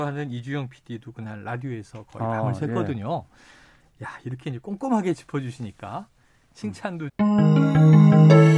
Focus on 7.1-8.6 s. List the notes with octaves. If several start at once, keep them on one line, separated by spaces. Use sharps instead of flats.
G#3
D#3
C#4
D#3
G#3
D#3
E4 A4 C#5